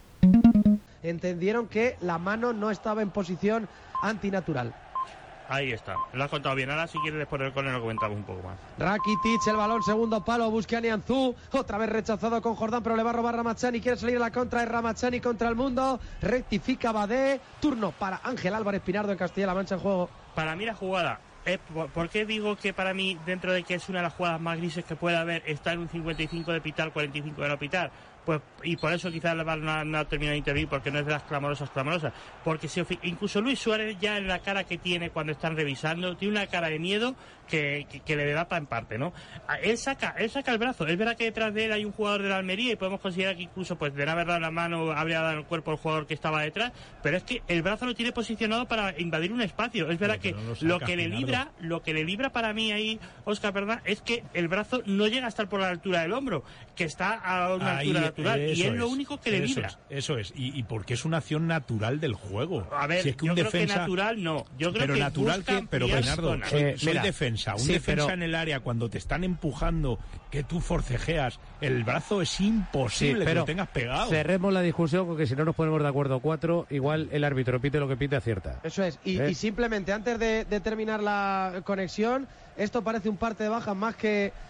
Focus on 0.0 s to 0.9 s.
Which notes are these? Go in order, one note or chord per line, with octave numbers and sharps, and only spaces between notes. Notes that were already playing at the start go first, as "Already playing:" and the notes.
F#3
A#3
A#3
G#3
G#3